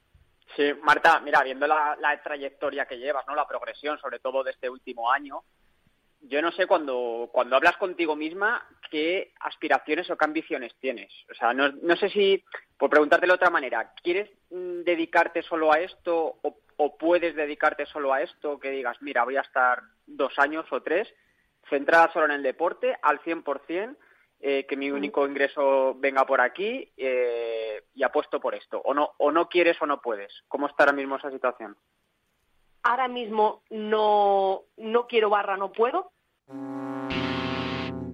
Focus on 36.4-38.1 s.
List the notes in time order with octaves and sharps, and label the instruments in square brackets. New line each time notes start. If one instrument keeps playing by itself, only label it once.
[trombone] C3 [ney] C#4
[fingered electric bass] F2 B2 [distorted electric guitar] D#3 E3